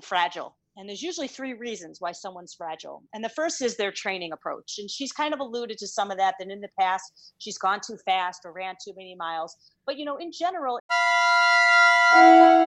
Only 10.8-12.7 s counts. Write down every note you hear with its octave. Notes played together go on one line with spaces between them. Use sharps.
F5 B5 F6
E4 F#5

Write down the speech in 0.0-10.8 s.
fragile and there's usually three reasons why someone's fragile. And the first is their training approach. And she's kind of alluded to some of that, that in the past she's gone too fast or ran too many miles. But, you know, in general,